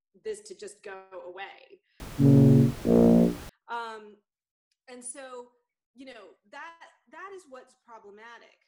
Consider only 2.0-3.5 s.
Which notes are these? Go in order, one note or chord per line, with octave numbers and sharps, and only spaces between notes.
A#2 C#3
A#1